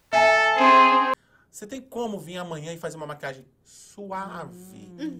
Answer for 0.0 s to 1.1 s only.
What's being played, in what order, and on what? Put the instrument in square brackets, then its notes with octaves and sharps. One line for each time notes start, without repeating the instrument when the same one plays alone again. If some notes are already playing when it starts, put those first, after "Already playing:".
[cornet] A4 [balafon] E5 G#5 A5
[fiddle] C4 [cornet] G#4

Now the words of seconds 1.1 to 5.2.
Você tem como vir amanhã e fazer uma maquiagem suave, Hum.